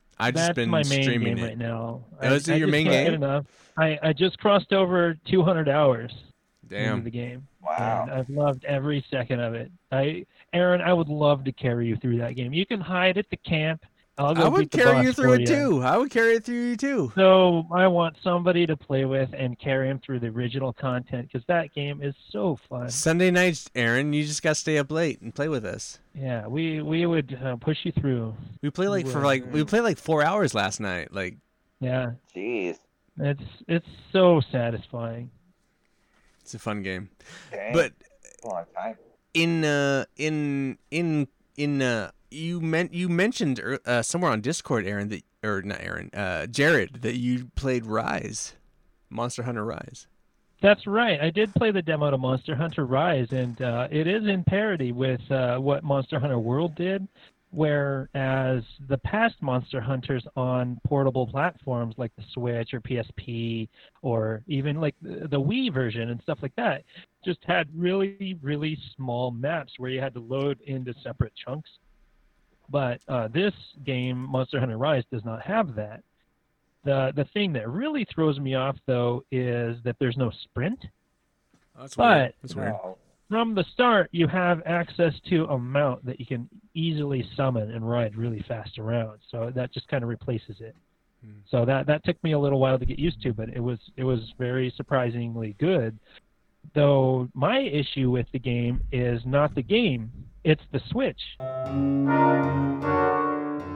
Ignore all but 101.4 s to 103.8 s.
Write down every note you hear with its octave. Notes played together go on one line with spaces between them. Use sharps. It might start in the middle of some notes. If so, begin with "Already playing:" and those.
Already playing: C3
C#3
D4 F4 A#4 D#5
C#3
D3 D4 F#4 A#4 C#5 F#5
D3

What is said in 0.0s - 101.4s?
I've just That's been my main streaming game it. right now. Oh, is it I your just main game? enough. I, I just crossed over 200 hours into Damn. the game, Wow. and I've loved every second of it. I, Aaron, I would love to carry you through that game. You can hide at the camp. I'll go I would carry you through for it too. I would carry it through you too. So I want somebody to play with and carry him through the original content because that game is so fun. Sunday nights, Aaron, you just got to stay up late and play with us. Yeah, we we would uh, push you through. We play like for like we played like four hours last night. Like Yeah, Jeez. it's it's so satisfying. It's a fun game. Dang. But a long time. in uh in in in uh you meant you mentioned uh, somewhere on Discord, Aaron that or not Aaron, uh Jared that you played Rise, Monster Hunter Rise. That's right. I did play the demo to Monster Hunter Rise, and uh, it is in parody with uh, what Monster Hunter World did. Whereas the past Monster Hunters on portable platforms like the Switch or PSP or even like the, the Wii version and stuff like that just had really, really small maps where you had to load into separate chunks. But uh, this game, Monster Hunter Rise, does not have that. The the thing that really throws me off though is that there's no sprint. Oh, that's But- weird. That's weird. No. From the start, you have access to a mount that you can easily summon and ride really fast around. So that just kind of replaces it. Hmm. So that that took me a little while to get used to, but it was it was very surprisingly good. Though my issue with the game is not the game, it's the Switch.